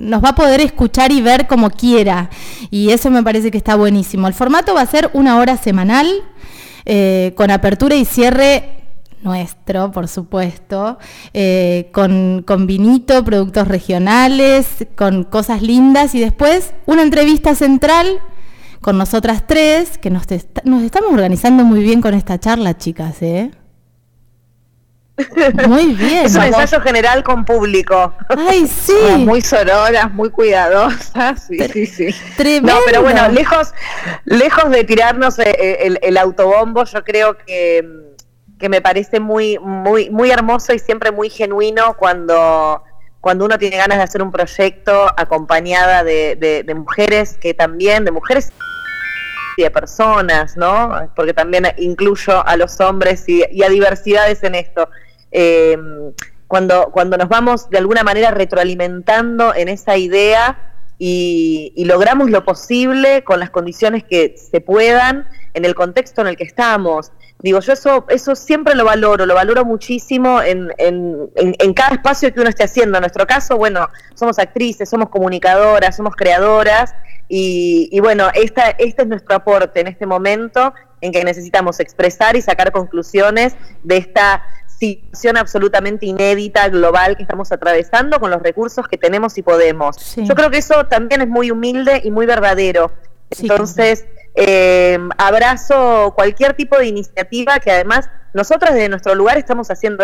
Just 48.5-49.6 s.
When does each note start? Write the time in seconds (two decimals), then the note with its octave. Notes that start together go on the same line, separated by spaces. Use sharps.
48.60 F6 F#6
48.85 A6 C#7
49.01 G6 A6 C7 D7
49.16 D#7 F7
49.35 C#6 D6 D#7